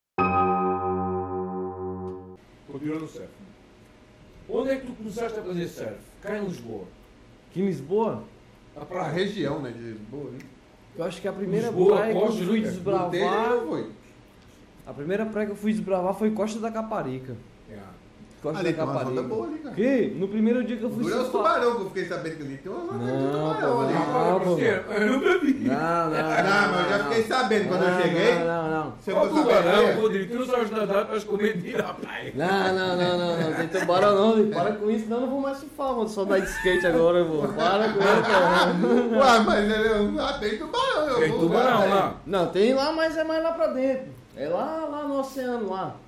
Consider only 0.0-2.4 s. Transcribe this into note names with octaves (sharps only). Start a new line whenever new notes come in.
F#2 G5 D#6 D#7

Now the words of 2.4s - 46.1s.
Continuando o surf. Onde é que tu começaste a fazer surf? Cá em Lisboa. Aqui em Lisboa? Para a região né, de Lisboa. Hein? Eu acho que a primeira Lisboa, praia que eu fui desbravar. A primeira praia que eu fui desbravar foi Costa da Caparica. Yeah. Costa ali da Caparica. boa ali, cara. Que? No primeiro dia que eu fui Dura os tubarão que eu fiquei sabendo que ali tem uma zona de tubarão ali. Não, eu nunca vi. Não, não. Não, mas eu já fiquei sabendo quando eu cheguei. Não, não, não. Você Qual tubarão, Rodrigo? Tu não sabes nadar, tu comer tira a praia. Não, não, não, não, não. Tem tubarão não. Para com isso, senão eu não vou mais surfar, mano. Só dar de skate agora, eu vou. Para com isso, cara. Ué, mas lá tem tubarão. Tem tubarão lá. Não, tem lá, mas é mais lá pra dentro. É lá, lá no oceano, lá.